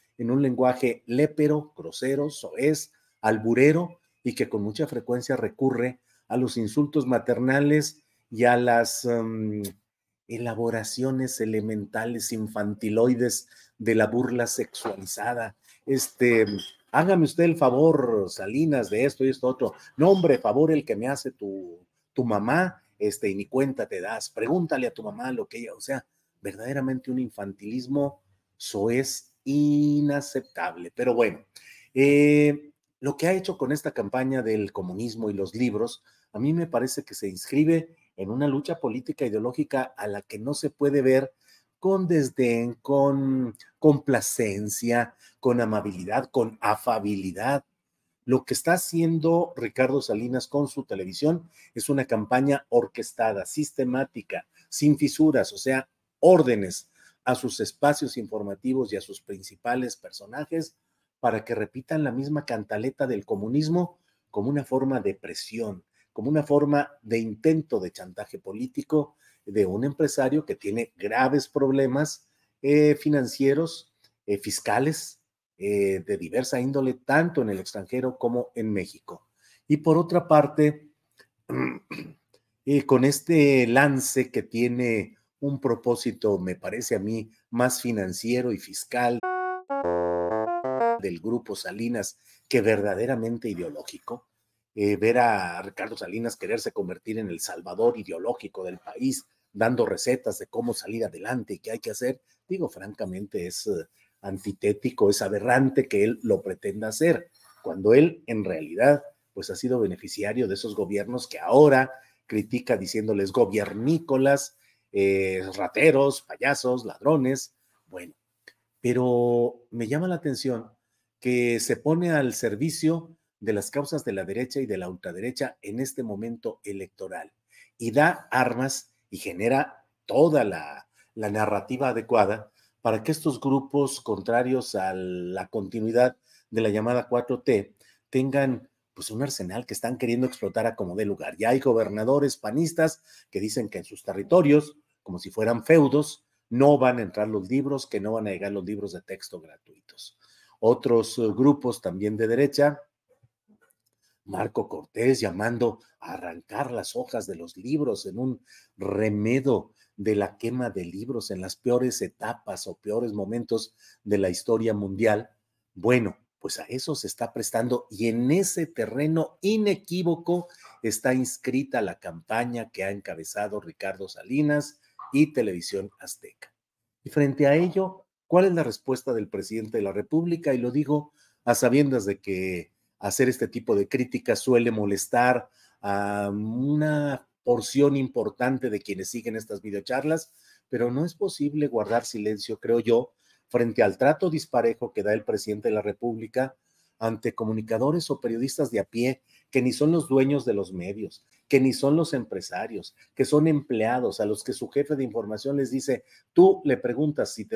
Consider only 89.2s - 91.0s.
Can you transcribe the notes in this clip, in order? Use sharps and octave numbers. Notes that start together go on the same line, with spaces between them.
F#4
C#4
F2
A2
F4
C3
A#3